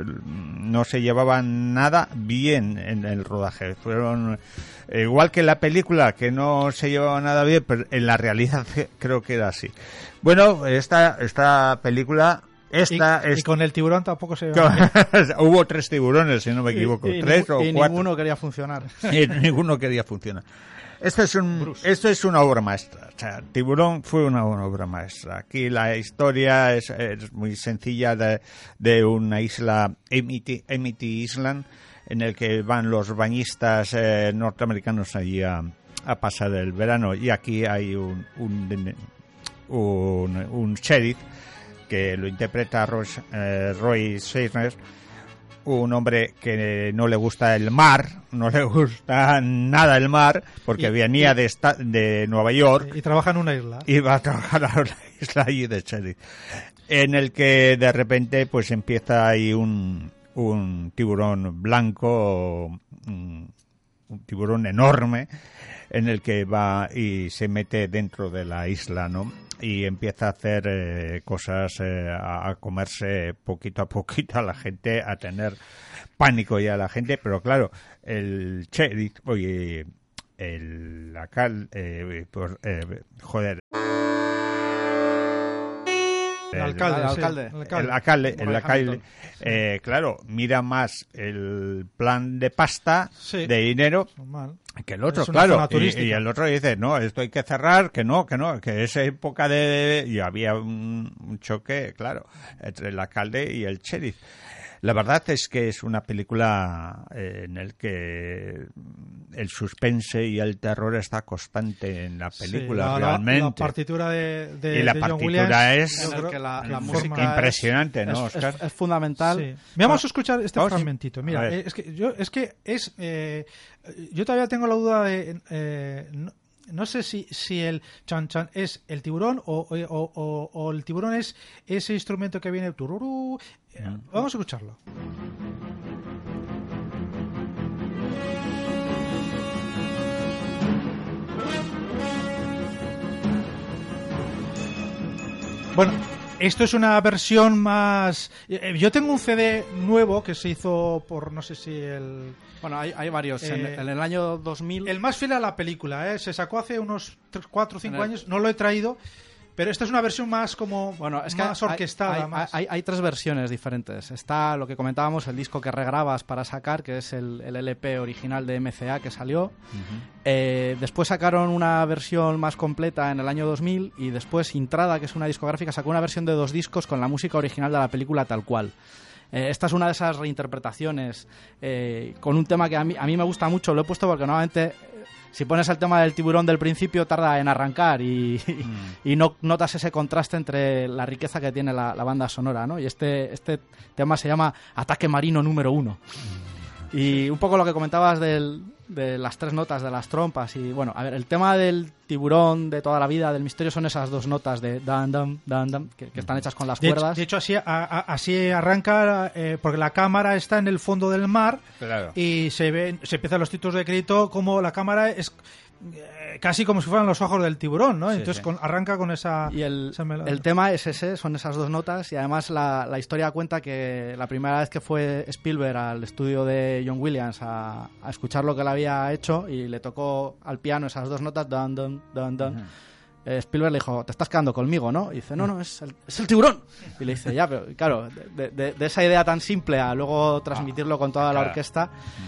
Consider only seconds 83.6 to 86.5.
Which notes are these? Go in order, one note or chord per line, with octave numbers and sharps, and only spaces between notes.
A2 D4
F#4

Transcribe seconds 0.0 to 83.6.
no se llevaban nada bien en el rodaje. Fueron igual que en la película que no se llevaba nada bien, pero en la realidad creo que era así. Bueno, esta esta película esta y, y es con el tiburón tampoco se hubo tres tiburones, si no me equivoco, Y- y tres o y cuatro. ninguno quería funcionar. y ninguno quería funcionar. Esto es, un, esto es una obra maestra. O sea, Tiburón fue una, una obra maestra. Aquí la historia es, es muy sencilla de, de una isla, Amity Island, en el que van los bañistas eh, norteamericanos allí a, a pasar el verano. Y aquí hay un, un, un, un sheriff que lo interpreta Roy, eh, Roy Seisner, un hombre que no le gusta el mar, no le gusta nada el mar, porque Y- venía y- de, esta- de Nueva York Y trabaja en una isla. y va a trabajar a la isla allí de Cherry, en el que de repente pues empieza ahí un, un tiburón blanco, un, un tiburón enorme, en el que va y se mete dentro de la isla, ¿no? Y empieza a hacer eh, cosas, eh, a, comerse poquito a poquito a la gente, a tener pánico ya a la gente, pero claro, el sheriff, oye, el alcalde, eh, por- eh, joder,